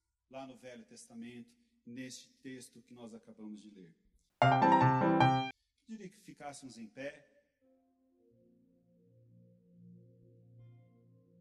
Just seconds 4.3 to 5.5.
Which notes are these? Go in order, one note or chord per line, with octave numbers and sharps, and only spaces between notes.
C3 F5
G5
E3 G3 C4 A5
A#5
C3 A5
E3 G3 C4
C3 G5